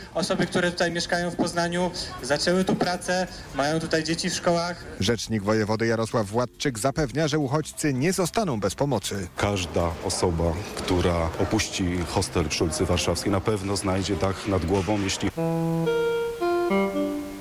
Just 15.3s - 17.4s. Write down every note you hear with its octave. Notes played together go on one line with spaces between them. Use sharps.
E3
A#4
F4
G3
D4